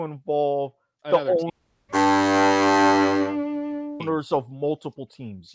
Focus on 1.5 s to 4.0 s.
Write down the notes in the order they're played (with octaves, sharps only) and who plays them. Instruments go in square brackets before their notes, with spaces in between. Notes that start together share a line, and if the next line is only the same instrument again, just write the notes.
[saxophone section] G2 [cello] D4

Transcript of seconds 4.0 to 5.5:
owners of multiple teams.